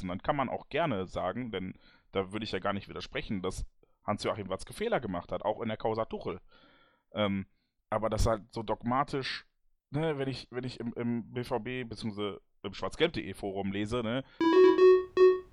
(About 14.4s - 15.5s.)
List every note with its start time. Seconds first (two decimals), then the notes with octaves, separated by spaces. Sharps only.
14.41 E4
14.53 F#4
14.63 E4
14.79 F#4
15.17 F#4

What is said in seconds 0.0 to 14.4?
Und dann kann man auch gerne sagen, denn da würde ich ja gar nicht widersprechen, dass Hans-Joachim Watzke Fehler gemacht hat, auch in der Causa Tuchel. Ähm, aber das halt so dogmatisch, ne, wenn ich, wenn ich im, im BVB bzw. im schwarzgelb.de Forum lese, ne,